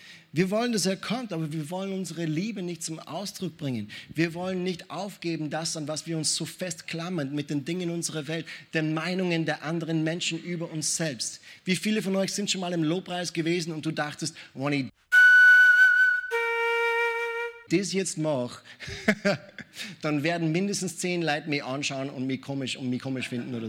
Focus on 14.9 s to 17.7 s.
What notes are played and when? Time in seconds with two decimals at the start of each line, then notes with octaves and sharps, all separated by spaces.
15.13 F#6
16.31 A#4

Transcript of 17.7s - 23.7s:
das jetzt mache, dann werden mindestens zehn Leute mich anschauen und mich komisch und mich komisch finden oder